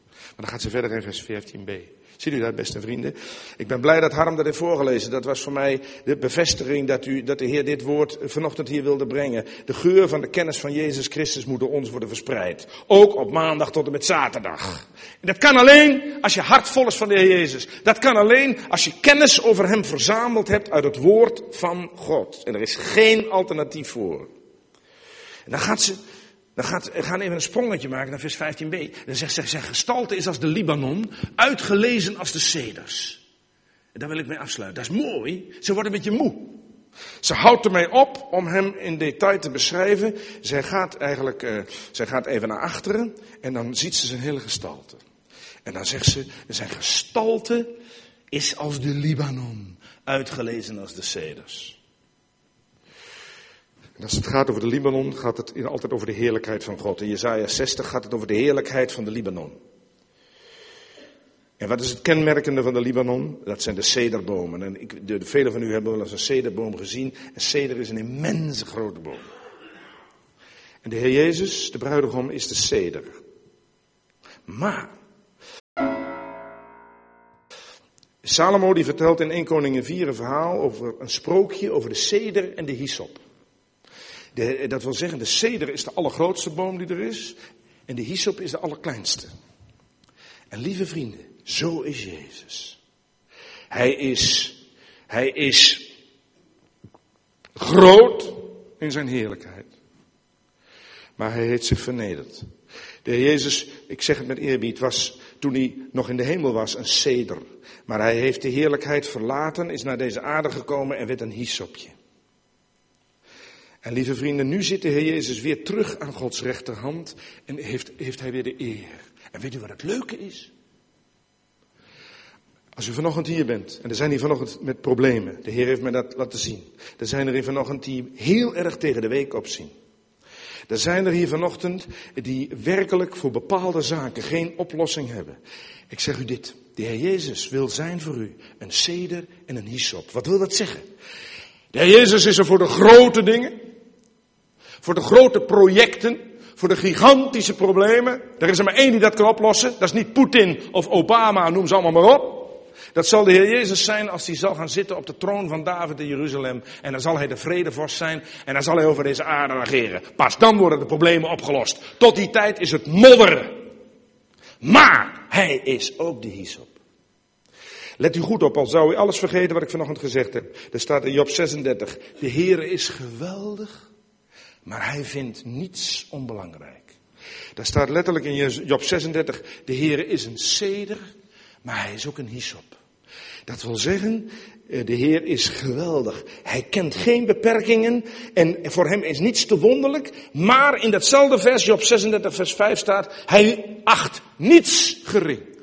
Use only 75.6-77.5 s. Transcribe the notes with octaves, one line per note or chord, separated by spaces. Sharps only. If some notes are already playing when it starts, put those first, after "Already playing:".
A#1 C#4 E4 E5 F5